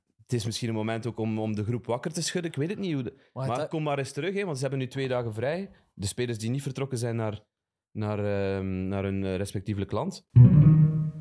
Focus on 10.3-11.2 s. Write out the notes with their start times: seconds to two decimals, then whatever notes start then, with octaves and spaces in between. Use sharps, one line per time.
10.36 B2
10.44 F#3
10.53 D3
10.62 D#3